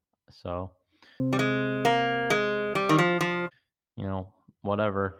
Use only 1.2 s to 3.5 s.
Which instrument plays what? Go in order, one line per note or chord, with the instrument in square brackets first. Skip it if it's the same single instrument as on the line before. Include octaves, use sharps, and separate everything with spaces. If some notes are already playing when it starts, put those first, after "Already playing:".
Already playing: [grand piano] C3 C4
[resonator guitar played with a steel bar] G3
G#3
A#3
G#3
G3
D#3
F3
F3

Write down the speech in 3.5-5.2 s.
you know, whatever.